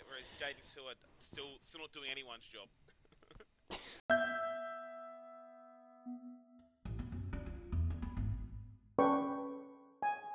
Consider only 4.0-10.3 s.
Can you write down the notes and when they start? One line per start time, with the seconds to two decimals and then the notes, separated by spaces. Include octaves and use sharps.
4.10 B3 E5 G6
6.85 A1
6.99 B3
7.12 F#2
7.33 D4
7.46 F4
7.72 E2
7.90 D4
8.02 B3
8.17 G#1
8.98 C#4 A4 B4 D5 G5 C#6
10.02 G#5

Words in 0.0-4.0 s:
Whereas Jaden Stewart still still not doing anyone's job.